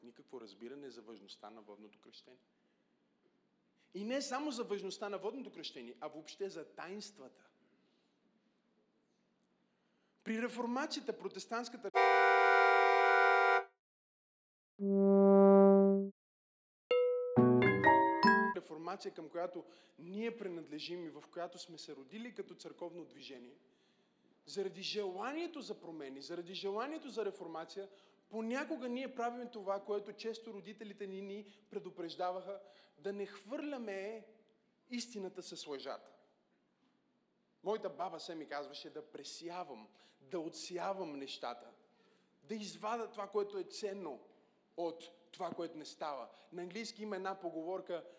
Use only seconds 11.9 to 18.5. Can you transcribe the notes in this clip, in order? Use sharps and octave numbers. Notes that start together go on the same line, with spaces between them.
G4 A#4 B4 F5 F#5
G3
B4
B2 A3 B3 F#4
B1 G2 G4 G#6 C7
E4 C#5 D#5 A#5 A#6
G3 A3 B5 G#6